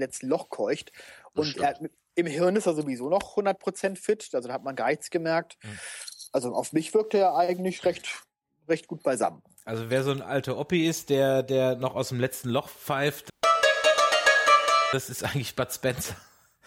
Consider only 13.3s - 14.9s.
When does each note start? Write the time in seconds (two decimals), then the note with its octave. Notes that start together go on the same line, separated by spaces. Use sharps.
13.43 D5 E5
13.63 C#5 D#5
13.84 C#5 D#5
13.98 D5 E5
14.12 D#5 F5
14.26 C#5 D#5
14.46 D5 E5
14.68 D5 E5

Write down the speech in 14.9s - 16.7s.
das ist eigentlich Bud Spencer.